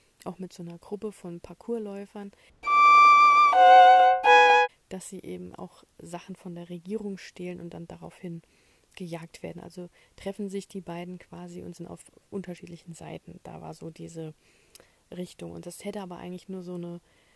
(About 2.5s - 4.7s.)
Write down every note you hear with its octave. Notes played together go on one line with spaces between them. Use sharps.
D6
C5 F#5
B4 G#5